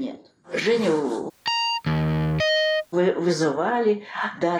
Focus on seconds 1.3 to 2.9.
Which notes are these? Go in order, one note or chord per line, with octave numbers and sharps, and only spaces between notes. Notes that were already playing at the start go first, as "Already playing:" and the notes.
A#5
D#2
D#5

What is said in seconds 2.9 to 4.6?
вы- вызывали, да,